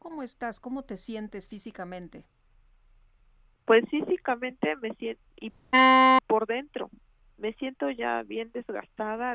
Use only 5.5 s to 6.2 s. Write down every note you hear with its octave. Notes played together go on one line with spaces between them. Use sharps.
C4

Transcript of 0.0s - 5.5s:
cómo estás? ¿Cómo te sientes físicamente? Pues físicamente me siento y